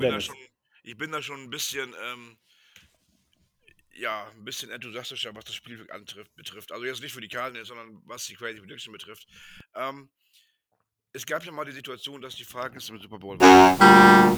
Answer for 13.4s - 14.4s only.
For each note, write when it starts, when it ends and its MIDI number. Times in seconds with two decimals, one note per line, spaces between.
13.42 13.68 42
13.80 14.33 38
13.80 14.33 46
13.80 14.33 55